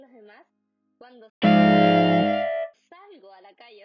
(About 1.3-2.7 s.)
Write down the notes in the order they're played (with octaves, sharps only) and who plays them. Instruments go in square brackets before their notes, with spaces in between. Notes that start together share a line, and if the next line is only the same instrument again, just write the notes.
[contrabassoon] G#2 [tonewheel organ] F3 G#3 [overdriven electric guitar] D5 E5 [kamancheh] F5